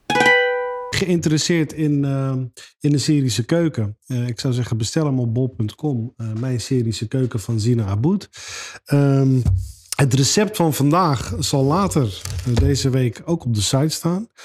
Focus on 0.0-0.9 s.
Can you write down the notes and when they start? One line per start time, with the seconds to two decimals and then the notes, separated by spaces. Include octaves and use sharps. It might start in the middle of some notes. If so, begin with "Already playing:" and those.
0.10 G#5
0.15 B4
0.20 G5
0.26 B5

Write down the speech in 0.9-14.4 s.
geïnteresseerd in, ehm, in de Syrische keuken? Eh, ik zou zeggen, bestel hem op bol.com. Eh, mijn Syrische keuken van Zina Aboud. Ehm, het recept van vandaag zal later deze week ook op de site staan.